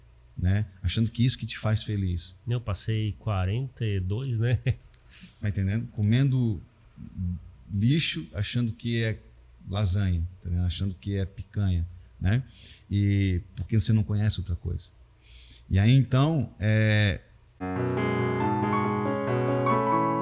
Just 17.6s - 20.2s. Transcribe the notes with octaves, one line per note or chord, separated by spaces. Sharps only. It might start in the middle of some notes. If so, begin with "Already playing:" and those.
Already playing: F#2 F#5
B2
G#3
B2
G#2 A5
G#3
C#6
G#3
C#4
B2
C#4
C#6
A3 B5
B5
E3 C#6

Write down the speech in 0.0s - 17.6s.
né? Achando que isso que te faz feliz. Eu passei 42, né? Tá entendendo? Comendo lixo, achando que é lasanha, tá achando que é picanha, né? E porque você não conhece outra coisa. E aí então, é,